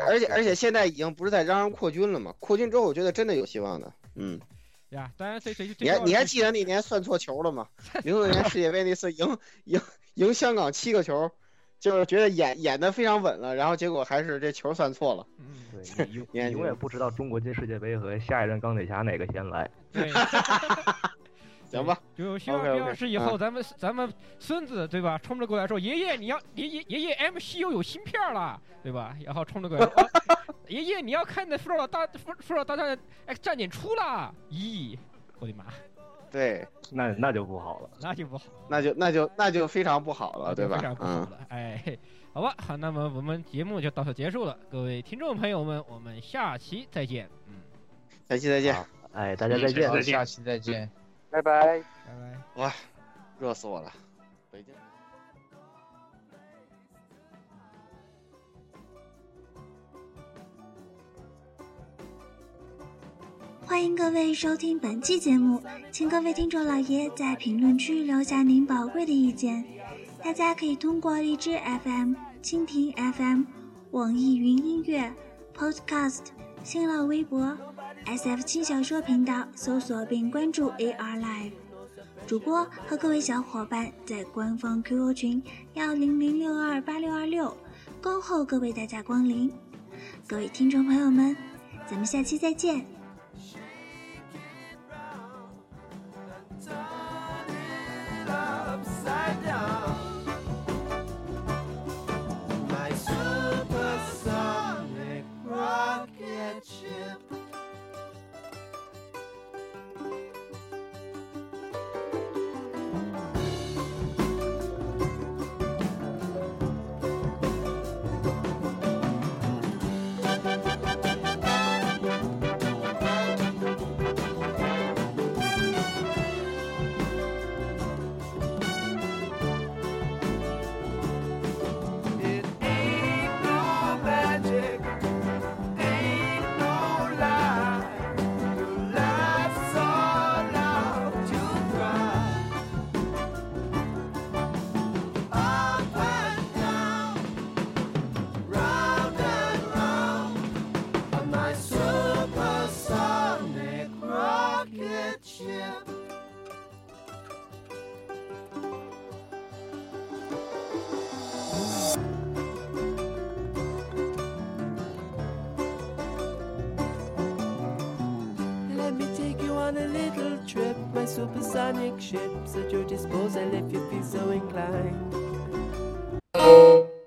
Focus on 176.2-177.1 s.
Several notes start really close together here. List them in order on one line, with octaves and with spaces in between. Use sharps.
F3 D#4 E3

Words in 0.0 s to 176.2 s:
而而且而且现在已经不是在嚷嚷扩军了嘛？扩军之后，我觉得真的有希望的。嗯，呀，当然最最最你还你还记得得那年算错球了吗？零六年世界杯那次赢赢赢香港七个球，就是觉得演演的非常稳了，然后结果还是这球算错了。嗯，对， 你永你永远不知道中国进世界杯和下一任钢铁侠哪个先来。对，行吧，就希望 OK，OK，要是以后嗯咱们咱们孙子对吧，冲着过来说爷爷你要爷爷爷爷 MCU 有芯片了对吧？然后冲着过来说、啊 爷爷你要看那复仇者大复复仇者大战 X 战警出了，咦，我的妈，对，那那就不好了。那就不好，那就那就那就非常不好了，对吧非常？不好嗯，了，哎，好吧，好，那么我们节目就到此结束了，各位听众朋友们，我们下期再见，嗯，下期再见，好哎，大家再见。好，下期再见。拜拜。拜拜。哇，热死我了，北京。欢迎各位收听本期节目，请各位听众老爷在评论区留下您宝贵的意见。大家可以通过荔枝 FM、蜻蜓 FM、网易云音乐、Podcast、新浪微博、SF 轻小说频道搜索并关注 AR Live。主播和各位小伙伴在官方 QQ 群 幺零零六二八六二六恭候各位大驾光临。各位听众朋友们，咱们下期再见。upside down. Supersonic ship's at your disposal if you feel so inclined.